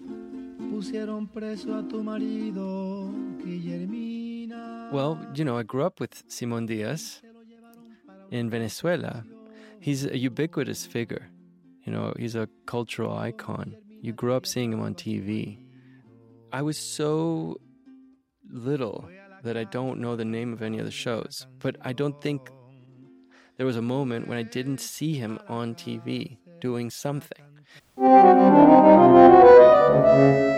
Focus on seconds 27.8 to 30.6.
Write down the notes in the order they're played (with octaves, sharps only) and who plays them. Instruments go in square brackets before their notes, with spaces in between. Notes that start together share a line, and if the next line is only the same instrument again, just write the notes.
[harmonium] C4 G4
G4
G3 F#4
G3 C4
D#3 D4
E4
C4 D#4
G3 D#4
C3 F4
C4 F4
D2 F#4
D2 B4
D2 D#5
D2 D5
C#3
C#3 E5
D2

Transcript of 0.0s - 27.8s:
Pusieron preso a tu marido, Guillermina. Well, you know, I grew up with Simon Diaz in Venezuela. He's a ubiquitous figure. You know, he's a cultural icon. You grew up seeing him on TV. I was so little that I don't know the name of any of the shows, but I don't think there was a moment when I didn't see him on TV doing something.